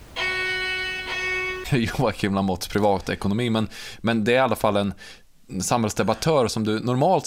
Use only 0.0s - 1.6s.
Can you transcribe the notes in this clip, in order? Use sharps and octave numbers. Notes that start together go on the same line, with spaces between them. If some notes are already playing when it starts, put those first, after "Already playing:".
F#4
F#4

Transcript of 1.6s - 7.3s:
Joakim Lamotts privatekonomi, men, men det är i alla fall en... samhällsdebattör som du normalt